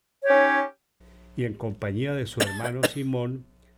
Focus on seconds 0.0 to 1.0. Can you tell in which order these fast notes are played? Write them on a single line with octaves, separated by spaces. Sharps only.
C#5 G4 C#4 D#4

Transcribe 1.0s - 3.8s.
y en compañía de su hermano Simón